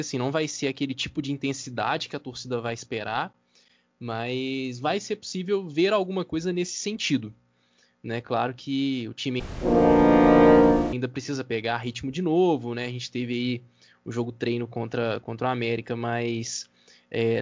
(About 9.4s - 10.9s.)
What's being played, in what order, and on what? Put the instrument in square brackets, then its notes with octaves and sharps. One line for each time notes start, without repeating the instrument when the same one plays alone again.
[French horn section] B2 D3 D#3 F3 A#3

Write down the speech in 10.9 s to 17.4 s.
ainda precisa pegar ritmo de novo, né? A gente teve aí o jogo treino contra, contra o América, mas é,